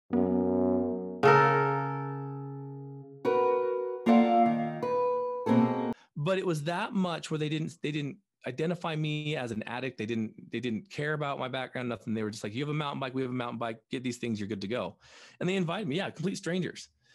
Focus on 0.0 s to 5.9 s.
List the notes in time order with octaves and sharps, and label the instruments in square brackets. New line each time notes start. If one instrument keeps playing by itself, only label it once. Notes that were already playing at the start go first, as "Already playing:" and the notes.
[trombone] F#2 [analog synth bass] B3
[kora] C#3 A4 A#4
[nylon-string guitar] F#4 A#4 B4
A#3 F4 A4 D5 F5 F#5
D#3
B4
B2 A#3 C4 G#4 A4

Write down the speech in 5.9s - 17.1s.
but it was that much where they didn't they didn't identify me as an addict. They didn't they didn't care about my background, nothing. They were just like, you have a mountain bike, we have a mountain bike, get these things, you're good to go. And they invited me, yeah, complete strangers.